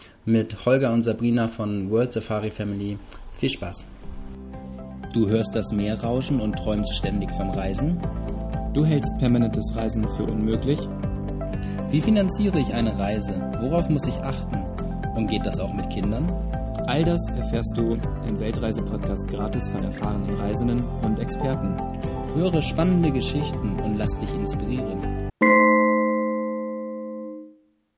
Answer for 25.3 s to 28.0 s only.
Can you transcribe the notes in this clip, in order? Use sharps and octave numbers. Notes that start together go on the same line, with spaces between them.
A3 D#4 C5 C6 B6 C7